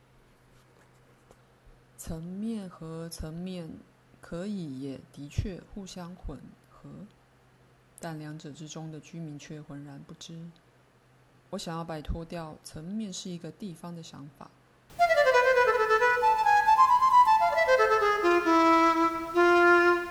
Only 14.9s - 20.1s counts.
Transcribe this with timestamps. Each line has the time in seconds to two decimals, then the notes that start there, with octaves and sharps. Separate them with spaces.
14.99 F5
15.08 E5
15.16 D5
15.25 C5
15.33 B4
15.44 C5
15.55 B4
15.66 A4
15.73 B4
15.78 A4
15.88 A4
16.00 B4
16.22 A5
16.37 A5
16.44 G#5
16.66 A5
16.77 C6
16.89 B5
17.00 C6
17.11 B5
17.26 A5
17.40 F5
17.51 D5
17.55 E5
17.67 C5
17.78 A4
17.89 A4
18.00 G#4
18.22 F4
18.45 E4
19.34 F4